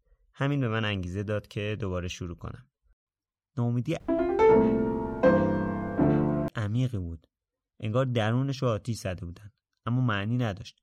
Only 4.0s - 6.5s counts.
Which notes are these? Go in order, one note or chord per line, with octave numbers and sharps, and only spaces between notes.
E4
F4
G4
A4
C2 A#2 A3 C4 A#4
G2 E3 A#3 C5
D2 D3 F3 A3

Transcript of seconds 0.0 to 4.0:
همین به من انگیزه داد که دوباره شروع کنم. ناامیدی